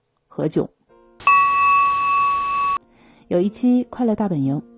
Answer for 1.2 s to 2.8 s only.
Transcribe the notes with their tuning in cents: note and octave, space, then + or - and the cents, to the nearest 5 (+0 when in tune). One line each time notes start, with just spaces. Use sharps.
C#6 +25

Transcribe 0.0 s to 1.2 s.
何炅。